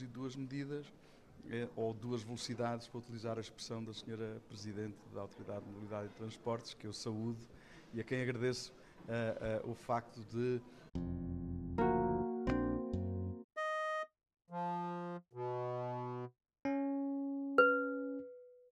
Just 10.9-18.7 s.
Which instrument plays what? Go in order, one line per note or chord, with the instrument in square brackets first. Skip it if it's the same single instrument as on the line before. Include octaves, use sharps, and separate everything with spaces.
[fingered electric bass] E1 F2
[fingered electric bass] F#1 D2 F3 [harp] A#3 F#4
[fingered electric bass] A#1 E3 D4 [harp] C4
[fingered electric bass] F#2
[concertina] D#5
[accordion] F3
B2
[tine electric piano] C#4
[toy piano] B4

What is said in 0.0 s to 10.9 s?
e duas medidas é, ou duas velocidades, para utilizar a expressão da senhora Presidente da Autoridade de Mobilidade e Transportes, que eu saúdo e a quem agradeço uh, uh, o facto de,